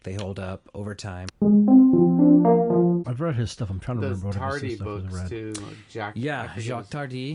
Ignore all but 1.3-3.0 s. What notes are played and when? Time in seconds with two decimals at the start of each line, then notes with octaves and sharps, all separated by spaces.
1.42 G#3
1.68 C4
1.93 F3
2.19 D4
2.45 A#3
2.70 F3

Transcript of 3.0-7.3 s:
I've read his stuff. I'm trying to those remember what Tardi his stuff books I've too. like Jack. Yeah, Jacques was- Tardi.